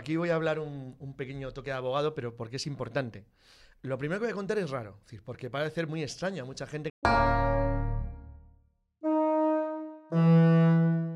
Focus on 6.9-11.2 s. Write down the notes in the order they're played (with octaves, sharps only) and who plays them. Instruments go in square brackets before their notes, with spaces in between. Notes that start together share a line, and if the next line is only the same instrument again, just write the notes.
[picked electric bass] D1 [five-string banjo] A#3 [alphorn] C#4
[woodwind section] D#4
E3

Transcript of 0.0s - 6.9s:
Aquí voy a hablar un, un pequeño toque de abogado, pero porque es importante. Lo primero que voy a contar es raro, porque parece muy extraño a mucha gente